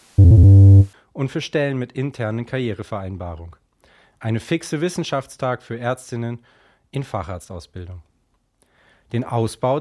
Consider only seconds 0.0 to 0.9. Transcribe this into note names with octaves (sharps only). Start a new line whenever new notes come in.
G2
F2
A2
F2
G2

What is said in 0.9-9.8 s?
und für Stellen mit internen Karrierevereinbarung. Eine fixe Wissenschaftstag für Ärztinnen in Facharztausbildung. Den Ausbau